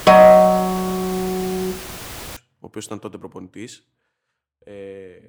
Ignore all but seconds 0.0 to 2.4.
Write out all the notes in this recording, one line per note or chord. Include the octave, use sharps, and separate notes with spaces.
F#3 D#5